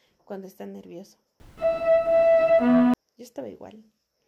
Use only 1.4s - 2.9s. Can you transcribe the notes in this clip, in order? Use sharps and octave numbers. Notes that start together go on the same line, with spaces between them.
E5
E5
B3